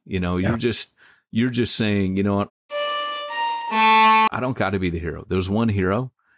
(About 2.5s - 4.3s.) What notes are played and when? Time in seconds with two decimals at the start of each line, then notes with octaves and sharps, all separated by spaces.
2.72 D5
3.30 A#5
3.69 A3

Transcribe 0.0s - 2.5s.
You know, yeah. you're just, you're just saying, you know what?